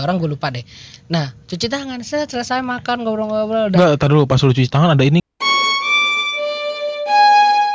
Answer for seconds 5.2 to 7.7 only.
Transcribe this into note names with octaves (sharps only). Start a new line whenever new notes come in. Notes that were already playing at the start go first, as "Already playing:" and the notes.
C#6
D6
D5
G#5